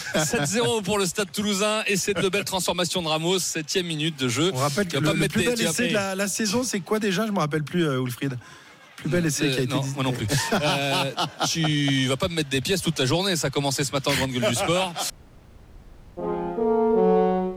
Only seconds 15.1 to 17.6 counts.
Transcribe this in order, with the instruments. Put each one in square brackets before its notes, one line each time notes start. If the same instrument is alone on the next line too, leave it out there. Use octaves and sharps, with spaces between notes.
[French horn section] F3 G#3 C4
[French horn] A#3 [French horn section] A4
[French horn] F#3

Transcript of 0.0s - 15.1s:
7-0 pour le Stade Toulousain et cette de belle transformation de Ramos, septième minute de jeu. On rappelle que le, le plus bel essai de la, la saison, c'est quoi déjà? Je me rappelle plus, euh, Wilfried. Plus bel essai qui a Euh, été non, dit. moi non plus. Euh, tu vas pas me mettre des pièces toute la journée. Ça a commencé ce matin en grande gueule du sport.